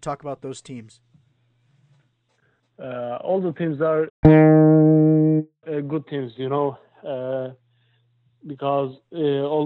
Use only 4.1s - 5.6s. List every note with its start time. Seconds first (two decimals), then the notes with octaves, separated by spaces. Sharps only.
4.25 D#3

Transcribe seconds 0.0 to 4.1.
talk about those teams. Uh, all the teams are